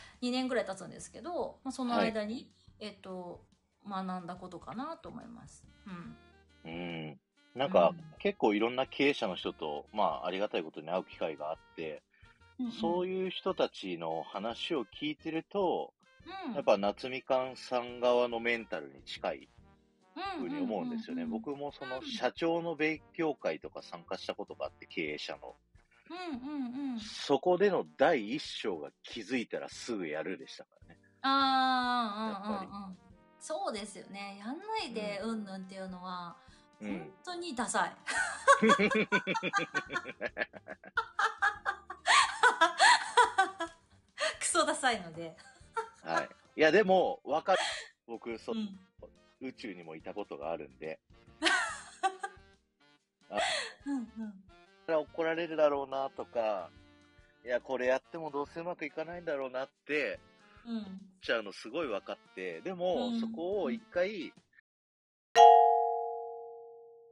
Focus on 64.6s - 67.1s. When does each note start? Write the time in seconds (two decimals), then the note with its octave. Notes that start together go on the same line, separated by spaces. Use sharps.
65.36 A#4 F5 F#5 G#5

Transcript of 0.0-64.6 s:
2年ぐらい経つんですけど、まあ、その間に、えっ、と、学んだことかなと思います。うん。うん。なんか、うん結構いろんな経営者の人と、まあ、ありがたいことに会う機会があって、そういいう人たちの話を聞いてると、うん。やっぱ夏みかんさん側のメンタルに近いふうに思うんですよね。うん僕もそのうん社長の勉強会とか参加したことがあって、経営者の。うんうんうん。そこでの第一章が気づいたらすぐやるでしたからね。ああ、うんうんうん。そうですよね。やんないで、うんぬんっていうのは、本うん。当にダサい。クソダサいので。はい。いや、でも、わかる。僕、そ、うん。宇宙にもいたことがあるんで、うんうん。怒られるだろうなとか、いや、これやってもどうせうまくいかないんだろうなって、うん。ちゃうのすごい分かって、でも、うんそこを一回